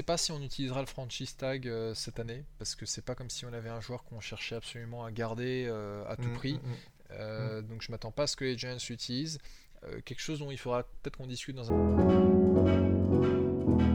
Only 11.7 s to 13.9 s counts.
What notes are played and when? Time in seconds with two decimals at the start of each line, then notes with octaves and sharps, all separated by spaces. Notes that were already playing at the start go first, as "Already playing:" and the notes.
Already playing: E1 E2 E3 B3 G#4
11.97 G#1 F#2 F#3 C#4
12.54 F#1 F#2 E3 C#4
13.10 C#3 E3 B3 F#4
13.67 E1 E2 B2 B3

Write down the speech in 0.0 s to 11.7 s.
pas si on utilisera le franchise tag euh, cette année, parce que c'est pas comme si on avait un joueur qu'on cherchait absolument à garder euh, à tout mm, prix. Mm, mm. Euh, donc je m'attends pas à ce que les Giants l'utilisent. quelque chose dont il faudra peut-être qu'on discute dans